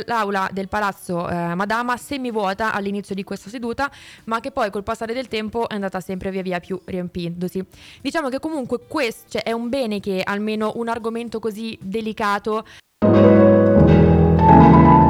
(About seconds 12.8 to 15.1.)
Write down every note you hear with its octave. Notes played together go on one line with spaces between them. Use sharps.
G#2 F#3 B3 E4 D#5
C#5
B4
C#5
E1 E2 D#3
A5
E1 D#2 C#3 E3 A3 G#5
B5
B5
A5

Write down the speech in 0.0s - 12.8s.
l'aula del palazzo eh, Madama semivuota all'inizio di questa seduta ma che poi col passare del tempo è andata sempre via via più riempiendosi. Diciamo che comunque questo cioè, è un bene che almeno un argomento così delicato